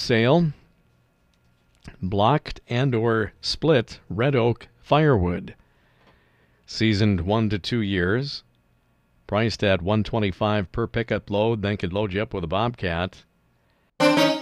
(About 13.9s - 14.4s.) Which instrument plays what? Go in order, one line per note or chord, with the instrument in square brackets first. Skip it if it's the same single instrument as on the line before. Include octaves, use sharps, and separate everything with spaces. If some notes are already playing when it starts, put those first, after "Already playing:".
[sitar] C4 D4
C#4 D#4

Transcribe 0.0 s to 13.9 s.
sale. Blocked and or split red oak firewood. Seasoned 1 to 2 years priced at 125 per pickup load, then could load you up with a Bobcat.